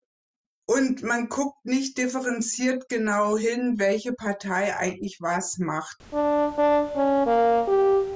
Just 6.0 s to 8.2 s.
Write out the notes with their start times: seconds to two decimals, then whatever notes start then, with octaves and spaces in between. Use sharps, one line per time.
6.14 D4
6.58 D4
6.96 C#4
7.27 A#3
7.68 G4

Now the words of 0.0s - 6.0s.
und man guckt nicht differenziert genau hin, welche Partei eigentlich was macht.